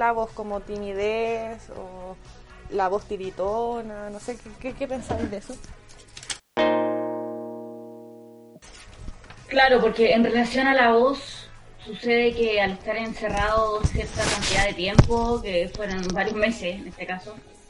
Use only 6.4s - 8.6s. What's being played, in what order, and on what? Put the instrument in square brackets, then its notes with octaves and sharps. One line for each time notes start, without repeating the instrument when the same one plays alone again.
[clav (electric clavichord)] A#2 D#4 C5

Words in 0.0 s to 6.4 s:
la voz? Como timidez o la voz tiritona, no sé, ¿qué, qué, qué pensáis de eso?